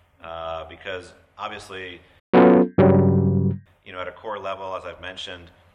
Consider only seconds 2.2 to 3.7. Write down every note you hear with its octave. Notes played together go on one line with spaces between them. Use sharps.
F#3 B3 C#4 F4 A4
G2 C#3 F#3 G3